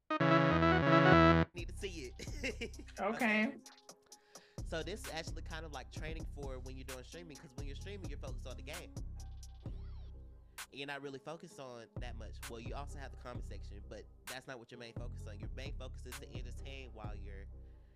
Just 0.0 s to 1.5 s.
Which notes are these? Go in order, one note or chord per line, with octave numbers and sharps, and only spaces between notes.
D#4
C#3 E3
E4
E2 D#4
E4
F#4
C#3 E3
E4
F#4
E2 E4